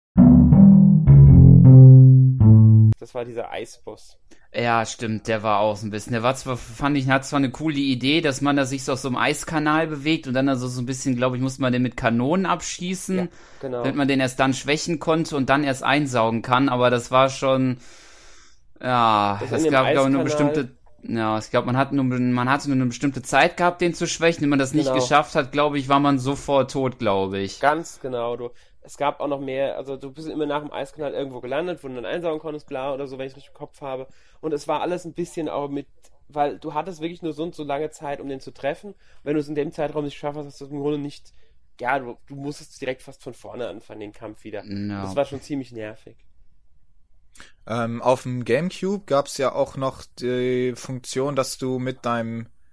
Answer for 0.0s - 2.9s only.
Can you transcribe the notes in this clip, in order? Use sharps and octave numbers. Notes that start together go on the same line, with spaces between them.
D2 F#3 B3
D#3 G3
C#2
F1 F2
C3
A2